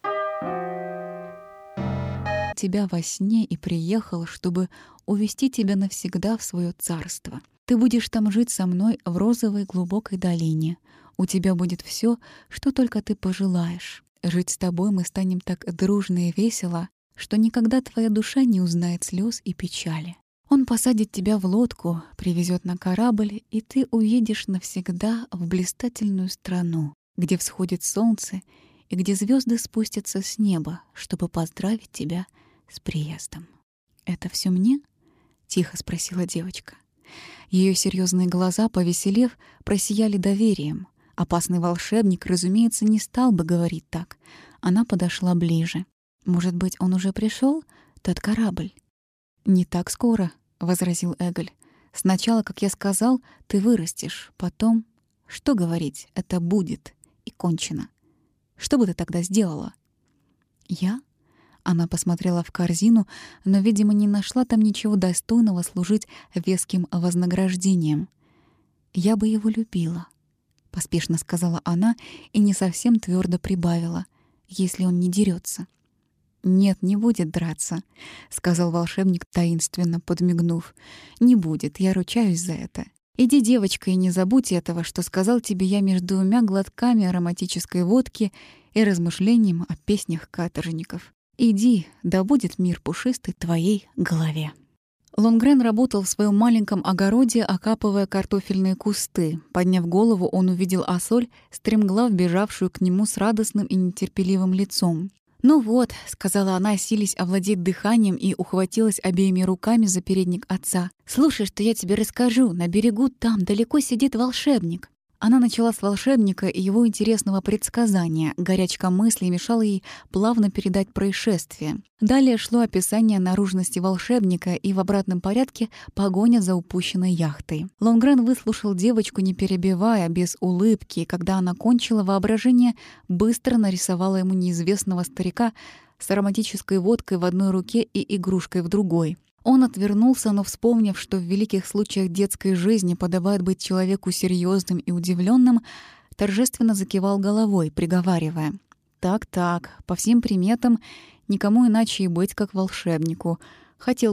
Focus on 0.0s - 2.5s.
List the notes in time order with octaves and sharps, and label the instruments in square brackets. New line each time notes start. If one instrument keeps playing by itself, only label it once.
[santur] G4 D#5
[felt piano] F3 F#4
[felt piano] F1 C2 [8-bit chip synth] G3
[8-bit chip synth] D#5 G#5